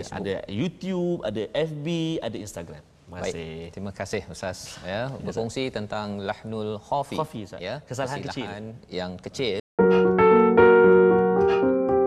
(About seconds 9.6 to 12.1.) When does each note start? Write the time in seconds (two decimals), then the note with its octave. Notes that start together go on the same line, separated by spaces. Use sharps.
9.79 F#3 A#4
10.05 F#4
10.18 A4
10.31 A#3
10.57 F#4 A#4
10.84 F#3
11.11 F#4
11.36 G4
11.62 C4
11.89 G4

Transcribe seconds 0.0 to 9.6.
Facebook. ada YouTube ada FB ada Instagram Baik. Terima kasih Ustaz. Ya berkongsi tentang lahnul khafi, khafi ya kesalahan kecil. yang kecil.